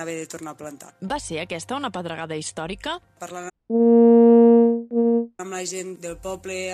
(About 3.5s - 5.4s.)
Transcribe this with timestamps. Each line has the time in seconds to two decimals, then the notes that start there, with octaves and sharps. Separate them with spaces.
3.71 A#3
4.92 A#3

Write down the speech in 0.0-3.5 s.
haver de tornar a plantar. Va ser aquesta una pedregada històrica? Parlant